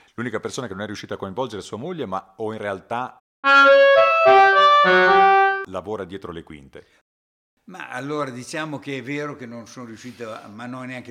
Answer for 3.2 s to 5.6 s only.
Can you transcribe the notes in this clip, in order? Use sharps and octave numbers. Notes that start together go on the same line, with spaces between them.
C#4
C#5
E5
G4
D5
F#3
G4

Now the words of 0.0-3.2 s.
l'unica persona che non è riuscita a coinvolgere è sua moglie, ma o in realtà